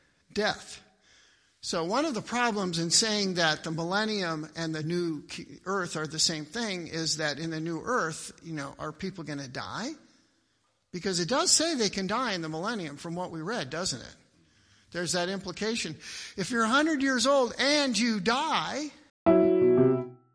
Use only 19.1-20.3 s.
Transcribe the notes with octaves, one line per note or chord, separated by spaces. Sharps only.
F#3 E4
F#3
B2
C3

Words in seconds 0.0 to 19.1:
death. So one of the problems in saying that the millennium and the new earth are the same thing is that in the new earth, you know, are people going to die? Because it does say they can die in the millennium from what we read, doesn't it? There's that implication. If you're 100 years old and you die,